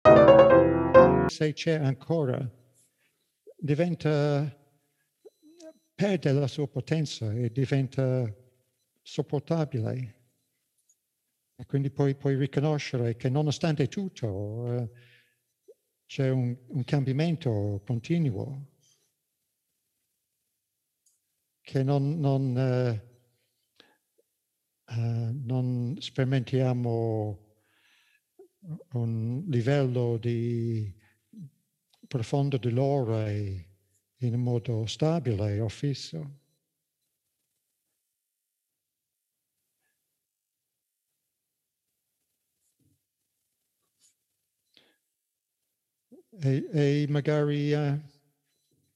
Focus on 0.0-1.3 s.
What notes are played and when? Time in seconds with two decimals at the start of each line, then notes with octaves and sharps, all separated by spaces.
0.05 D2 C3 E3 A3 D#5
0.16 D5
0.28 C#5
0.39 C#5
0.50 F2 C3 E3 C5
0.94 E2 C#3 F#3 C5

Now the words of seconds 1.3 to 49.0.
se c'è ancora, diventa, perde la sua potenza e diventa sopportabile. E quindi poi puoi riconoscere che nonostante tutto eh, c'è un, un cambiamento continuo che non, non eh, uh, non sperimentiamo un livello di profondo dolore in modo stabile o fisso. E, e magari uh,